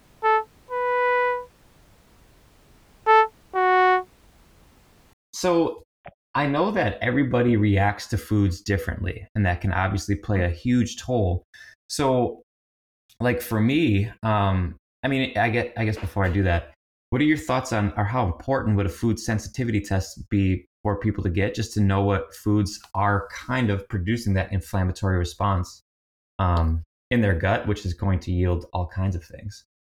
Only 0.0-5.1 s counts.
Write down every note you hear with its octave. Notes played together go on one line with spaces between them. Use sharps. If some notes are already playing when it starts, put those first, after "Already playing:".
A4
B4
A4
F#4